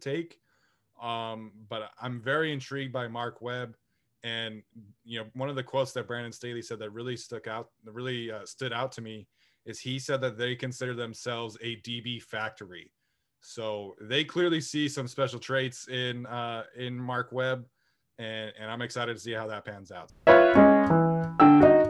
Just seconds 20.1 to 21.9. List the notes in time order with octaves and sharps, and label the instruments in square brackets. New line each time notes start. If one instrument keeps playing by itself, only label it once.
[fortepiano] F4 B4 C#5 E5
G#3 C#4
E3
D3 G5 E6
D#4 F#4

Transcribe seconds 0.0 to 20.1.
take. Um, but I'm very intrigued by Mark Webb. And you know, one of the quotes that Brandon Staley said that really stuck out, that really uh, stood out to me, is he said that they consider themselves a DB factory. So they clearly see some special traits in uh, in Mark Webb, and and I'm excited to see how that pans out.